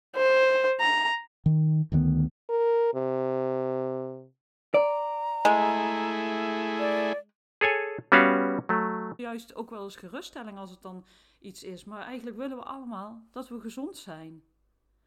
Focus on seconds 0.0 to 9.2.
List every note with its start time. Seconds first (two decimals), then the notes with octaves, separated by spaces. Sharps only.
0.16 C5
0.81 A#5
1.46 D#3
1.92 D2 D#3 G#3 B3
2.50 A#4
2.94 C3
4.74 D5 A#5
5.45 G#3 A3 E4 G#4
6.79 D5
7.61 G#4 A4 C#5 G#5
8.12 G3 B3 C#4 F#4 B4 F5
8.69 F#3 A3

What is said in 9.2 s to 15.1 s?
juist ook wel eens geruststelling als het dan iets is. Maar eigenlijk willen we allemaal dat we gezond zijn.